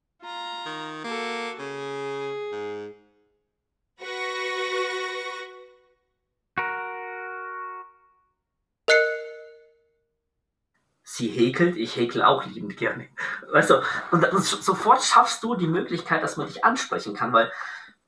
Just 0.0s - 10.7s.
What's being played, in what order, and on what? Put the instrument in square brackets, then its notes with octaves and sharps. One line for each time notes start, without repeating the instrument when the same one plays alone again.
[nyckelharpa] F4 A#5
[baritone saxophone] D#3
[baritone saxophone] A#3 [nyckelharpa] F#4 A4
[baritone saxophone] C#3 [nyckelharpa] G#4
[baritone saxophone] G#2
[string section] F#4 B4 C#6 A#6
[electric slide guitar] F#4 A#4
[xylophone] A#4 D#5 F#6 C7 C#7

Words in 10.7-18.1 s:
Sie häkelt, ich häkel auch liebend gerne. Weißt du, und sofort schaffst du die Möglichkeit, dass man dich ansprechen kann, weil